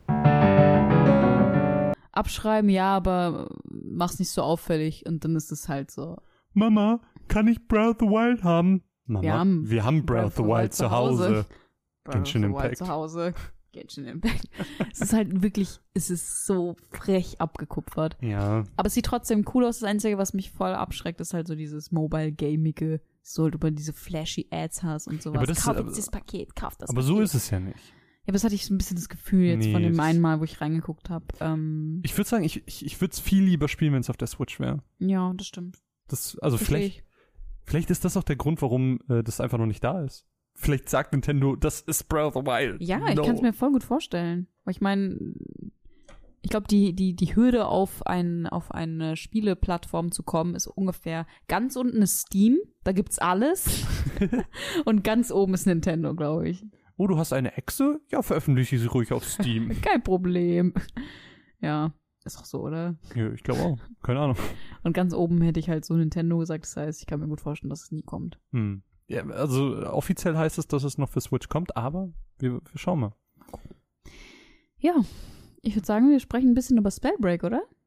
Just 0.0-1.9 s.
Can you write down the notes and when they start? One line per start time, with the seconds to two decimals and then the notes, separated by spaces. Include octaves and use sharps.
0.08 D2
0.25 D3 D4
0.41 G2
0.57 D3
0.74 C#2
0.90 C#3 E3
1.06 C#2 C#4
1.21 B2 C#4
1.37 G2 C#4
1.54 D3 D4